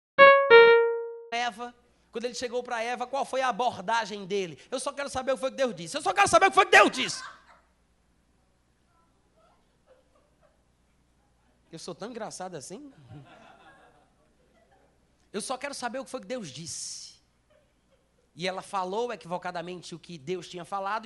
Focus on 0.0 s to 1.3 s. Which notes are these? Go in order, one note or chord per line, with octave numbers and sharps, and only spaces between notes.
C#5
A#4